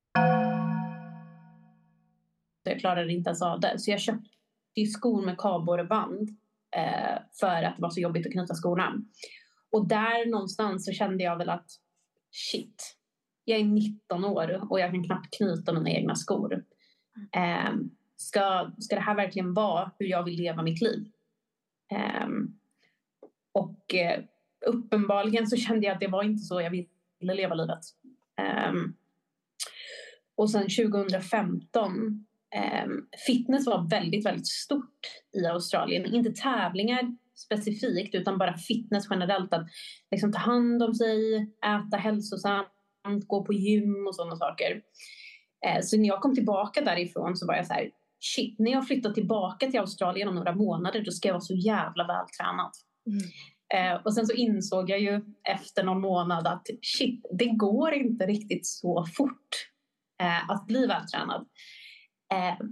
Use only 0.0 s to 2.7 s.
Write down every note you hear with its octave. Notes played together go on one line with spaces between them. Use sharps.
E3 A3 F#5 A#5